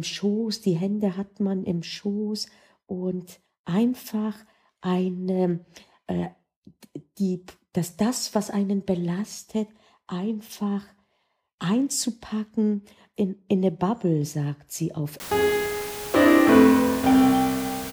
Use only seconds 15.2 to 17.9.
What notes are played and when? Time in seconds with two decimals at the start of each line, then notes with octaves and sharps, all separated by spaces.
15.31 G#4
16.14 C4 D4 E4 G4 D5 D#5
16.47 F2 A3 B4
17.03 C2 G5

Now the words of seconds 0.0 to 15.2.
Schoß, die Hände hat man im Schoß und einfach eine, äh, die, dass das, was einen belastet, einfach einzupacken in, in eine Bubble, sagt sie auf